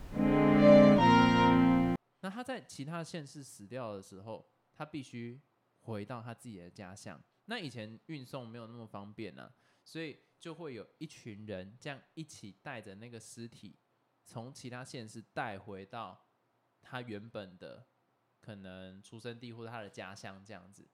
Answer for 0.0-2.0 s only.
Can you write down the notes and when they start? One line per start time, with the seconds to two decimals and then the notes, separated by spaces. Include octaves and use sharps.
0.13 D3 G#3 C4
0.56 D5
1.00 A#2 F3 C4 A#4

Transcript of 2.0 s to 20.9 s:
那他在其他县市死掉的时候，他必须回到他自己的家乡，那以前运送没有那么方便啊，所以就会有一群人这样一起带着那个尸体，从其他县市带回到他原本的可能出生地或者他的家乡这样子。